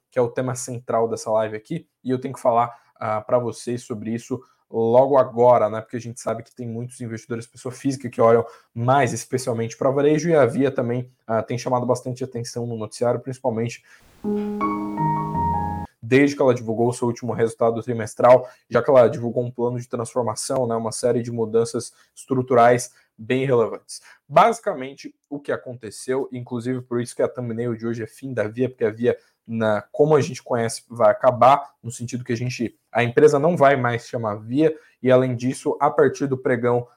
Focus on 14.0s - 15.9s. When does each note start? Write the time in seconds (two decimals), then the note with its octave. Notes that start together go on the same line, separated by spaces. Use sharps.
14.24 G#3
14.61 D#4 C#6
14.97 D#3 A#5
15.16 C#6
15.34 F2 A#5
15.54 G#5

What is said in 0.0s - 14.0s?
que é o tema central dessa live aqui, e eu tenho que falar uh, para vocês sobre isso logo agora, né? Porque a gente sabe que tem muitos investidores, pessoa física, que olham mais especialmente para varejo e a Via também uh, tem chamado bastante atenção no noticiário, principalmente